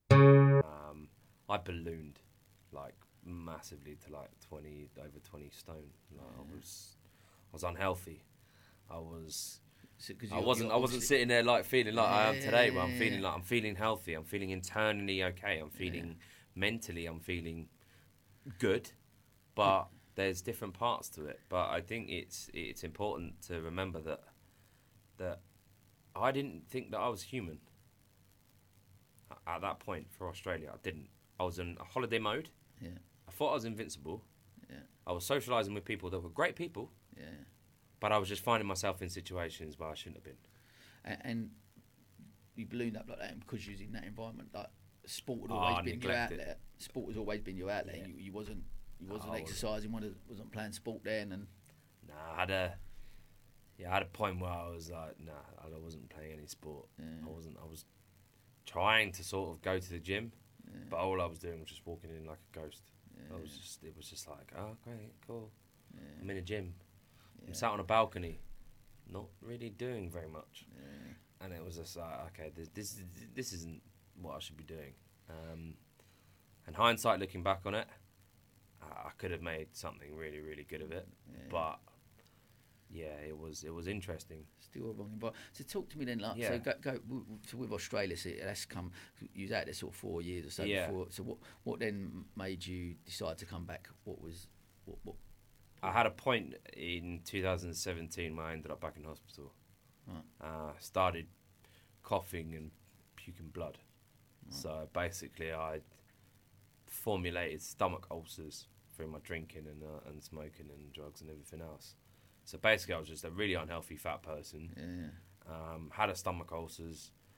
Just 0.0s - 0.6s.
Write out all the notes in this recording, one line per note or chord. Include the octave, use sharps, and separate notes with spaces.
C#3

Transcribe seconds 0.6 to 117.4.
Um, I ballooned like massively to like twenty over twenty stone. Like, I was I was unhealthy. I was. I wasn't. I wasn't sitting there like feeling like I am Yeah, today, but yeah, I'm feeling yeah. like I'm feeling healthy. I'm feeling internally okay. I'm feeling mentally. I'm feeling good, but there's different parts to it. But I think it's it's important to remember that that I didn't think that I was human at that point for Australia. I didn't. I was in a holiday mode. Yeah. I thought I was invincible. Yeah. I was socialising with people that were great people, Yeah. but I was just finding myself in situations where I shouldn't have been. and, and you ballooned up like that and because you was in that environment. Like sport had Oh, always I been your outlet. Sport has always been your outlet. Yeah. You, you wasn't you oh, wasn't Oh, exercising. wasn't wasn't playing sport then. And Nah, I had a yeah, I had a point where I was like, nah, I wasn't playing any sport. Yeah. I wasn't. I was trying to sort of go to the gym, Yeah. but all I was doing was just walking in like a ghost. yeah, I was just, it was just like, oh great, cool. I'm in a gym. Yeah, I'm sat on a balcony, not really doing very much. yeah, and it was just like, okay, this this is- this isn't what I should be doing. Um, and hindsight, looking back on it, I, I could have made something really, really good of it. yeah. But yeah, it was it was interesting. Still a wrong environment. So talk to me then, like, Yeah. so go, go so with Australia. So that's come. You was out there sort of four years or so Yeah. before. So what what then made you decide to come back? What was what what? I had a point in 2017 where I ended up back in hospital. Right. Uh, started coughing and puking blood. So basically, I formulated stomach ulcers through my drinking and uh, and smoking and drugs and everything else. So basically, I was just a really unhealthy fat person. Yeah, Um, had a stomach ulcers,